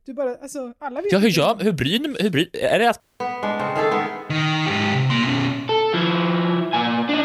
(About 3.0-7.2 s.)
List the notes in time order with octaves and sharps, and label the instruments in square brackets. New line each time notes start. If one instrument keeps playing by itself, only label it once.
[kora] B3
G#3 D4
C#3 C4
D#3 A3 G#4 A4
D#3 G#3 B3
[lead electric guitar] D#3
G#2 G4
C3
A#3 C6
B2 C#4
[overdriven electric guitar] A4
F3 E4
A#2 G#5
D4 D#4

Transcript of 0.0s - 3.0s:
Du bara, alltså alla vet Ja, hur gör, hur bryner, hur bryner, är det att